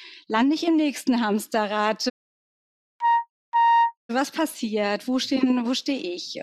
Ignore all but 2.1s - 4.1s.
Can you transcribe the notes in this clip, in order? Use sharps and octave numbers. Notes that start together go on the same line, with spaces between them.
A#5
A#5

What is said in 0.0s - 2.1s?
Lande ich im nächsten Hamsterrad?